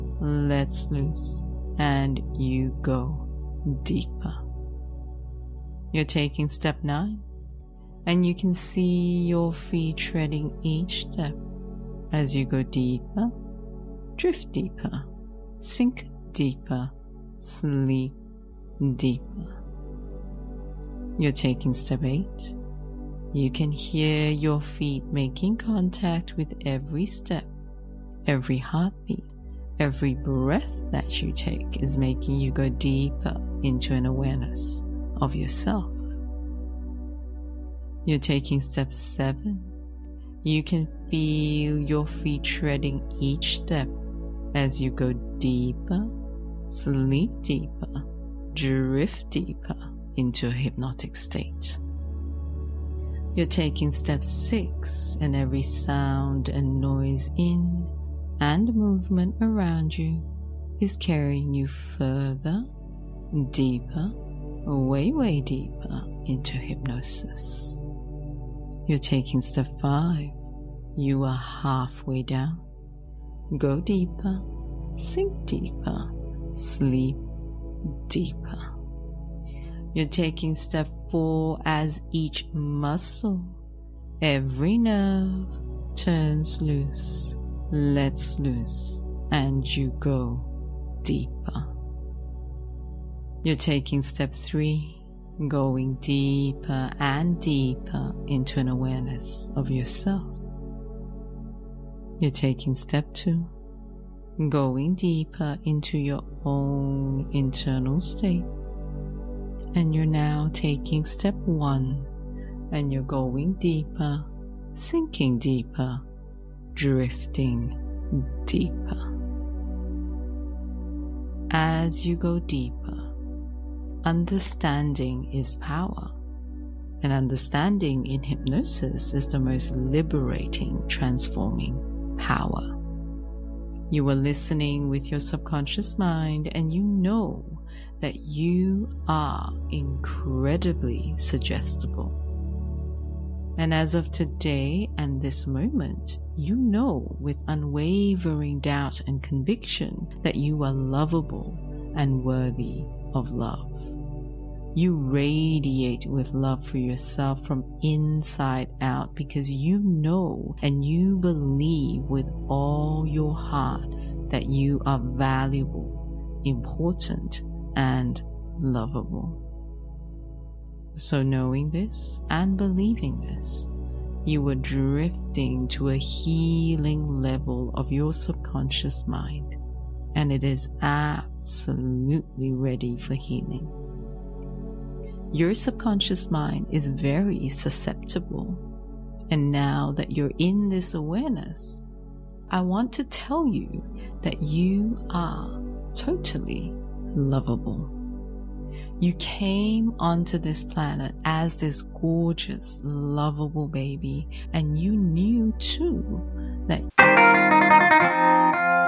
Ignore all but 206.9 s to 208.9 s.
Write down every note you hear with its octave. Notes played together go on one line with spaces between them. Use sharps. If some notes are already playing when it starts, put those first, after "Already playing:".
D#3 G3 C4 G4 C5
F4 A#4
F4
D#4
F4
D#4
F4
D#4
F3 C4 F4
D#4
F4